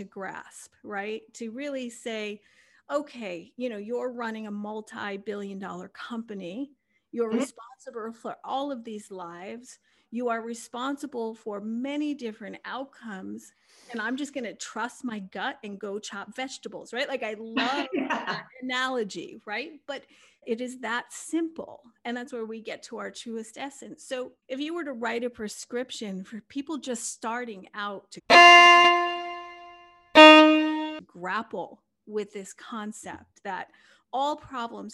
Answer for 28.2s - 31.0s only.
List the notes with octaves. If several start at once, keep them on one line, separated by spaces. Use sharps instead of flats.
F4
D#4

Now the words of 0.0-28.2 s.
grasp, right? To really say, okay, you know, you're running a multi billion dollar company you're mm-hmm. responsible for all of these lives. You are responsible for many different outcomes. And I'm just going to trust my gut and go chop vegetables, right? Like I love yeah. that analogy, right? But it is that simple. And that's where we get to our truest essence. So if you were to write a prescription for people just starting out to